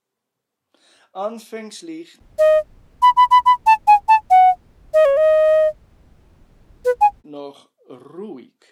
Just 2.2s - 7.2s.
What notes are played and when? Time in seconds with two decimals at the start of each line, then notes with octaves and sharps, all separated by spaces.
2.38 D#5
3.02 B5
3.17 B5
3.31 B5
3.46 B5
3.66 A5
3.87 G#5
4.08 A5
4.30 F#5
4.94 D#5
5.05 C#5
5.17 D#5
6.85 B4
7.01 G#5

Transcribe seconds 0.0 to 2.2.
Anfänglich